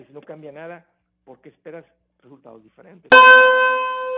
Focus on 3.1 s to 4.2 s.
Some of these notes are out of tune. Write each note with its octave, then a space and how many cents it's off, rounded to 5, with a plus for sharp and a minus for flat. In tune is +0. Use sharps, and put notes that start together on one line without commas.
C5 -35